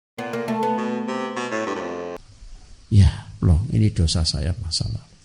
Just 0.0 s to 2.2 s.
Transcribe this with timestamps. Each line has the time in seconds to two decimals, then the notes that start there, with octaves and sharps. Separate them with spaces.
0.18 A#2 B3
0.33 A#3
0.48 A3
0.63 B3
0.78 B2
1.07 C3
1.36 B2
1.52 A2
1.67 G2
1.75 F#2
1.81 F2